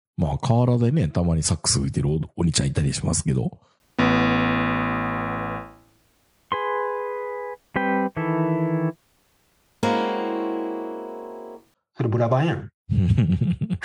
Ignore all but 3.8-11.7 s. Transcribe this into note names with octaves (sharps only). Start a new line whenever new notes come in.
A1 B3
G#4 B4 C6
G3 C4 B4 G5
D#3 E3 E4 A4
G#3 A#3 C4 C#4 E4 F#4